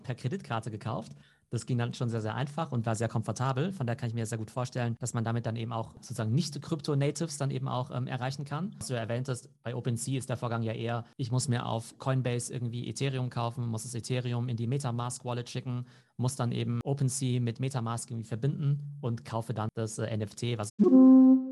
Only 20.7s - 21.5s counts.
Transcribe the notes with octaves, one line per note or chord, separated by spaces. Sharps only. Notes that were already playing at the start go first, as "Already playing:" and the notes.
G#3
F#4
C4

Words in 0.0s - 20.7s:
per Kreditkarte gekauft. Das ging dann schon sehr, sehr einfach und war sehr komfortabel. Von daher kann ich mir sehr gut vorstellen, dass man damit dann eben auch sozusagen nicht Krypto-Natives dann eben auch ähm, erreichen kann. Was du erwähnt hast, bei OpenSea ist der Vorgang ja eher, ich muss mir auf Coinbase irgendwie Ethereum kaufen, muss das Ethereum in die Metamask-Wallet schicken, muss dann eben OpenSea mit Metamask irgendwie verbinden und kaufe dann das äh, NFT, was